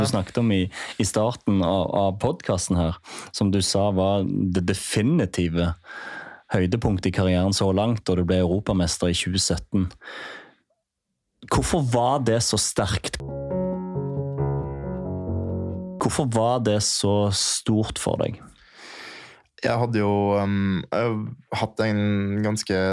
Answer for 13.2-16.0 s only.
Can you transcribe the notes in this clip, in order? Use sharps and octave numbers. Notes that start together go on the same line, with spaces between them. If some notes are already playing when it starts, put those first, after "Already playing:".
Already playing: C#2
C#4
F#3
C#4
C#3
C#3
C#2
C#3
F#3
F#2
F#1
F#3
F#3